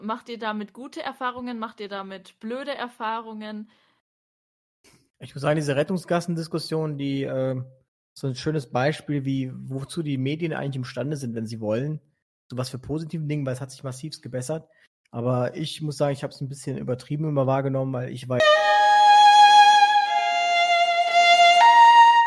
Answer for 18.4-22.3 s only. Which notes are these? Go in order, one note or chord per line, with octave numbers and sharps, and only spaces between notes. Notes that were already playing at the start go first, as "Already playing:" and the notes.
Already playing: D#5
G#5
F5
F5
A#5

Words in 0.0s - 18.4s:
Macht ihr damit gute Erfahrungen? Macht ihr damit blöde Erfahrungen? Ich muss sagen, diese Rettungsgassendiskussion, die äh, so ein schönes Beispiel, wie wozu die Medien eigentlich imstande sind, wenn sie wollen. So was für positiven Dingen, weil es hat sich massivst gebessert. Aber ich muss sagen, ich habe es ein bisschen übertrieben immer wahrgenommen, weil ich war